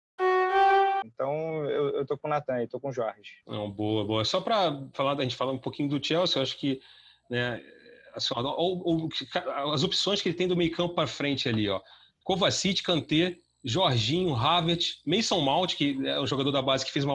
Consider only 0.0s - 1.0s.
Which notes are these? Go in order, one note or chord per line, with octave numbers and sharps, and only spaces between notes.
F#4
G4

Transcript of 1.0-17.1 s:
Então, eu, eu tô com o Natan e tô com o Jorge. Não, boa, boa. Só para falar, a gente falar um pouquinho do Chelsea, eu acho que né, assim, ou, ou, as opções que ele tem do meio campo para frente ali, ó. Kovacic, Kanté, Jorginho, Havertz, Mason Mount, que é um jogador da base que fez uma